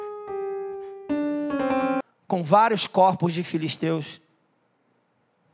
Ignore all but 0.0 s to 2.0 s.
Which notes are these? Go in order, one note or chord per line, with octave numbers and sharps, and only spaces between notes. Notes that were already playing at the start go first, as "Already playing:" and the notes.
Already playing: G#4
G4
D4
C#4
C4
C4
C#4